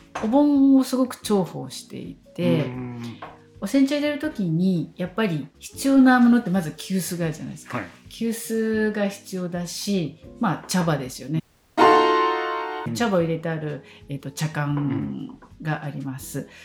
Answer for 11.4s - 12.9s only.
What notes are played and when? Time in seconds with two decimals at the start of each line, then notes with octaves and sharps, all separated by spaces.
11.77 D#4 F4 F#4 A4 A#5 C6